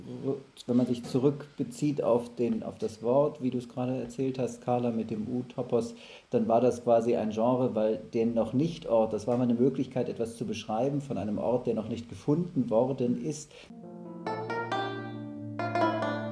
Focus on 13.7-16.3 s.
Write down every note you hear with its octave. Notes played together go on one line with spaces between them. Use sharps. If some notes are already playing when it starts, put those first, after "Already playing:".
Already playing: F3 A3 A#3
F3
E4
A#2 A4
A#2 A#4
D4 G4
A3
D4
A2
A2 F4
F4
A2 E4
A3 D4